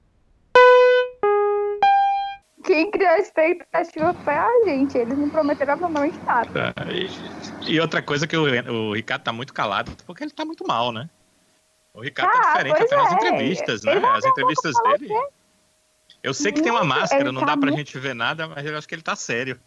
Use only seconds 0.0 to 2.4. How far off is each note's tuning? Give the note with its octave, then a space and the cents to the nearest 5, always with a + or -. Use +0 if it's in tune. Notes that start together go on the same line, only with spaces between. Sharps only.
B4 +15
G#4 -20
G5 +20